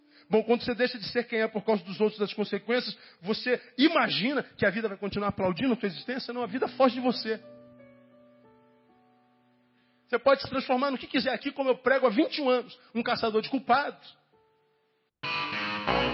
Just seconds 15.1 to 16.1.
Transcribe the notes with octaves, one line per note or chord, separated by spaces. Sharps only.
D3 B4
G#2
B1 C#3 C#4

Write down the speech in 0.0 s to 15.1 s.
Bom, quando você deixa de ser quem é por causa dos outros, das consequências, você imagina que a vida vai continuar aplaudindo a tua existência? Não, a vida foge de você. Você pode se transformar no que quiser aqui, como eu prego há 21 anos, um caçador de culpados.